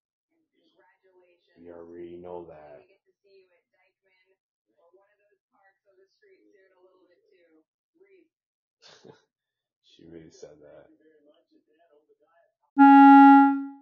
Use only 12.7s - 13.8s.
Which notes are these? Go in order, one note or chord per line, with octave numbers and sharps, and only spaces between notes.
C#4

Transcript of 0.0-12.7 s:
And congratulations. You already know that. Get to see you at Dyckman or one of those parks on the street soon a little bit too. Reese. She really said that.